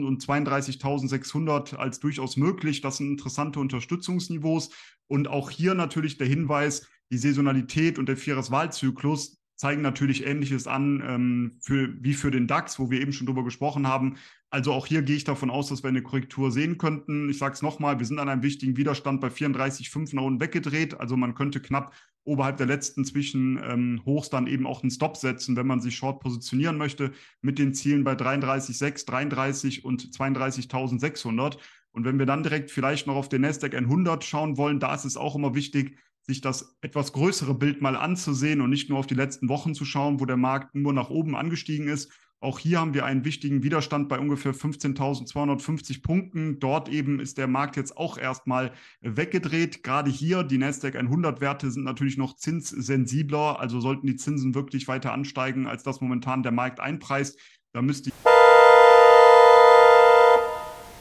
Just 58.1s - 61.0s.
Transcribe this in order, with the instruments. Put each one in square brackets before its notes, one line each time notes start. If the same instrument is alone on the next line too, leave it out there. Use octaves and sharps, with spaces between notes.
[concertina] A#4 B4 D#5 F5 A5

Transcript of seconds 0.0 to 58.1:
und 32.600 als durchaus möglich. Das sind interessante Unterstützungsniveaus. Und auch hier natürlich der Hinweis, die Saisonalität und der Vieres-Wahlzyklus, zeigen natürlich Ähnliches an ähm, für, wie für den DAX, wo wir eben schon drüber gesprochen haben. Also auch hier gehe ich davon aus, dass wir eine Korrektur sehen könnten. Ich sage es nochmal, wir sind an einem wichtigen Widerstand bei 34,5 nach unten weggedreht. Also man könnte knapp oberhalb der letzten zwischen ähm, Hochs dann eben auch einen Stop setzen, wenn man sich short positionieren möchte, mit den Zielen bei 33,6, 33 und 32.600. Und wenn wir dann direkt vielleicht noch auf den Nasdaq 100 schauen wollen, da ist es auch immer wichtig, sich das etwas größere Bild mal anzusehen und nicht nur auf die letzten Wochen zu schauen, wo der Markt nur nach oben angestiegen ist. Auch hier haben wir einen wichtigen Widerstand bei ungefähr 15.250 Punkten. Dort eben ist der Markt jetzt auch erstmal weggedreht. Gerade hier, die Nasdaq 100 Werte sind natürlich noch zinssensibler. Also sollten die Zinsen wirklich weiter ansteigen, als das momentan der Markt einpreist. Da müsste